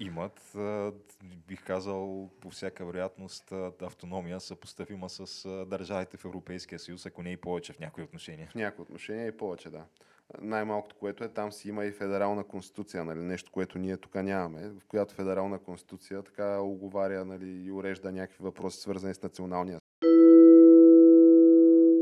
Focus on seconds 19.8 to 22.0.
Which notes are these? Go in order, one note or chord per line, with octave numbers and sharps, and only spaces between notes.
E4 B4